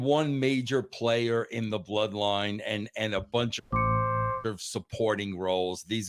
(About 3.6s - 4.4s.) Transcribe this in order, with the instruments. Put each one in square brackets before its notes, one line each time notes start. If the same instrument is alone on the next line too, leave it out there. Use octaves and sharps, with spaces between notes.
[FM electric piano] A1 [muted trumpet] C5 [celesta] D6 C#7